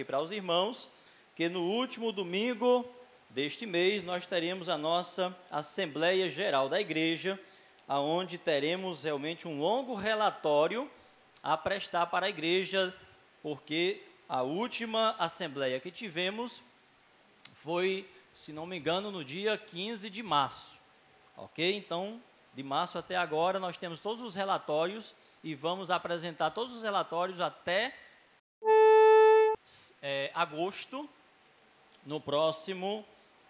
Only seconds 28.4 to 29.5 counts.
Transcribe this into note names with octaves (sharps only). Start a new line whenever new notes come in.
A4